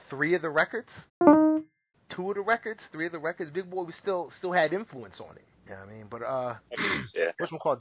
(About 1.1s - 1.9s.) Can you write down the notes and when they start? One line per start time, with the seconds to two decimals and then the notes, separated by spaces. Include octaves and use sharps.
1.21 F4
1.27 D4
1.33 D#4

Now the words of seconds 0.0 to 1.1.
three of the records,